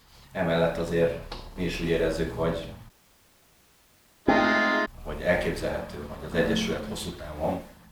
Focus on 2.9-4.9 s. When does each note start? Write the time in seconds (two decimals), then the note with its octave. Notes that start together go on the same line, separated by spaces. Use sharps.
4.28 G#3 A3 C4 D#4 F4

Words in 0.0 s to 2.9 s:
Emellett azért mi is úgy érezzük, hogy,